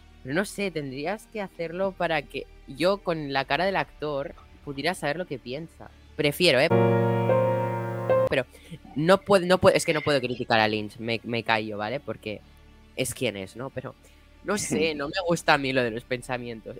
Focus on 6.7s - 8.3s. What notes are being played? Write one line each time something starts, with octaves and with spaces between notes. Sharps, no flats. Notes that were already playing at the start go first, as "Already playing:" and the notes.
Already playing: A#2 F#3 A#4
C5
C5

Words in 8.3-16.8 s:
Pero no puedo, no puedo, es que no puedo criticar a Lynch, me, me callo, ¿vale? Porque es quien es, ¿no? Pero no sé, no me gusta a mí lo de los pensamientos.